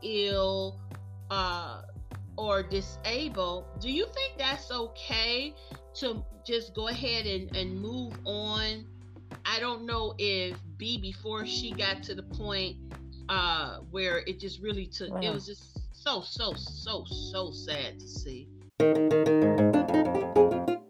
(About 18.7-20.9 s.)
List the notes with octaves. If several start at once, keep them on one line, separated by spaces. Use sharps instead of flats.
D#3
D#3
D#3
D#3
G#2
G#2
F2 D4
F2
D#4
F2
G4
F2
F2 G#4
F2 F4
F4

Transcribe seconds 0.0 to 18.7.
ill uh, or disabled do you think that's okay to just go ahead and, and move on I don't know if B before she got to the point uh where it just really took it was just so so so so sad to see.